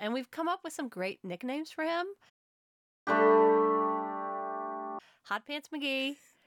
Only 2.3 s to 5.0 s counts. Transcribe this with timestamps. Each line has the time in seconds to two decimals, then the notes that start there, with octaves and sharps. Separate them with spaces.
3.07 G3 A3 D4 G4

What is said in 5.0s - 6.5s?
Hot Pants McGee